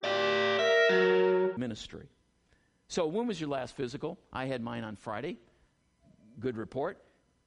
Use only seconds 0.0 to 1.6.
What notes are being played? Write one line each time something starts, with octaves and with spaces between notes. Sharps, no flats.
G4 D5 F5
A#4 E5
F#3